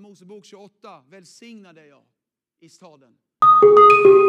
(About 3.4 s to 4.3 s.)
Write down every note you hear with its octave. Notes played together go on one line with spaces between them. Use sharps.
D#6
G#4
D#6
D#7
G4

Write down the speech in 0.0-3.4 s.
Mosebok 28. Välsignade jag i staden